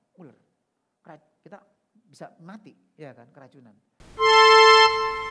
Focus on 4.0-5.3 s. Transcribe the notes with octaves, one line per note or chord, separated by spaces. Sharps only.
A4 C6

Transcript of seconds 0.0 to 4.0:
ular. Kita bisa mati ya kan keracunan.